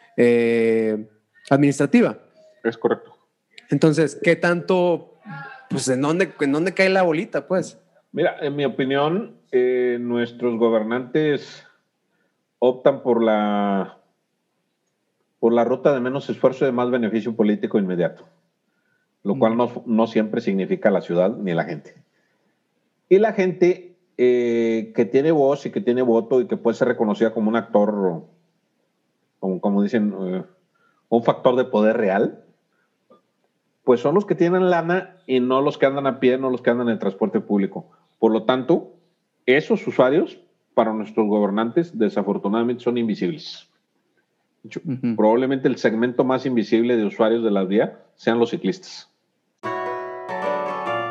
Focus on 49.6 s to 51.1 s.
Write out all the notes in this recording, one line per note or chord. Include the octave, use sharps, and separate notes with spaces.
B2 E4 F#4 C#5
B4
F#3 A4
D3 B3 D4
C#4 A4 C#5
A#2 D5 F5